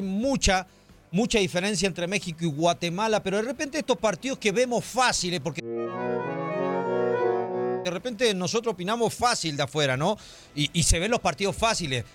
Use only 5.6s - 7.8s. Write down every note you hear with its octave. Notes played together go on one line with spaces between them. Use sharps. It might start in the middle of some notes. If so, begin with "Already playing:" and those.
Already playing: A#2
D#5
B2 F#3 C#5
B4
A#4
C#3 E3 B4
C#5
C#5
C#3 F#3 D#5
C#5
A#4
B2 F#3
A#2 F#3 B4
B2 F#3